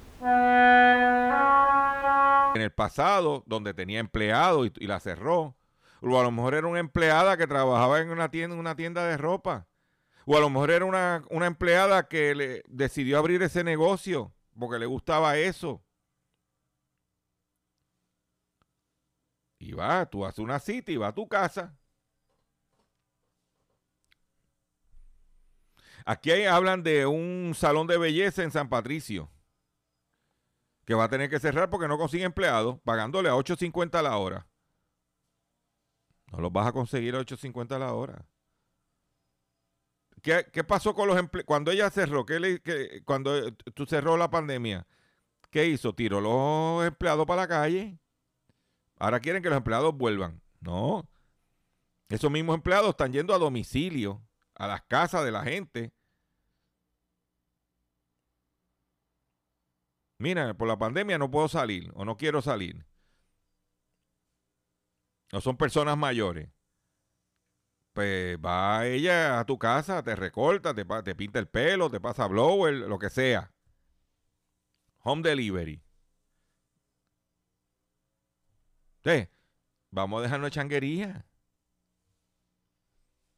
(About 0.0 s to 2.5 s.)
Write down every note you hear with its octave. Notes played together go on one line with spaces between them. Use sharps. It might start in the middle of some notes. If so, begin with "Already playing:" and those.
B3
B3
C#4
C#4
C#4